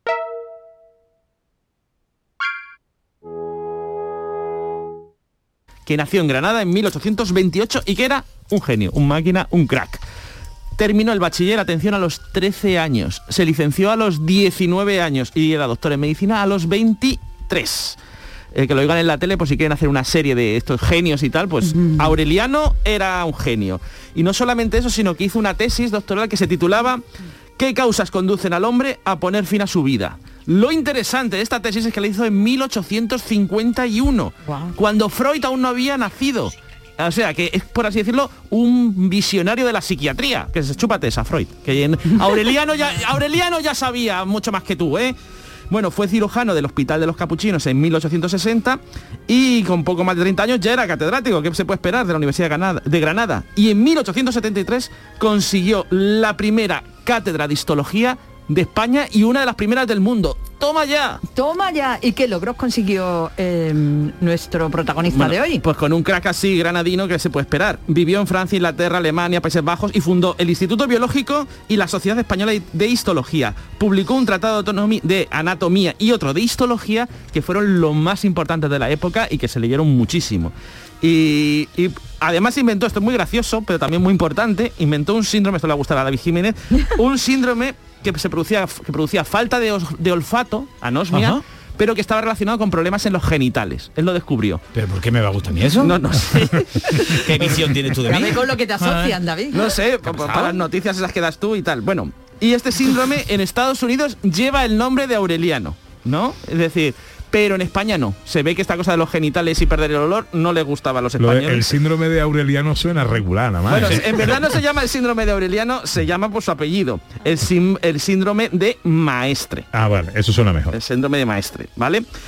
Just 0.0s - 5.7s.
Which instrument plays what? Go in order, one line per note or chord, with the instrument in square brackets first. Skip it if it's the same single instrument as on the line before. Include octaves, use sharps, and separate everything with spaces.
[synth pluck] A#4 E5
C#6 F6 G6 G#6 C7 D7
[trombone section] E2 G#4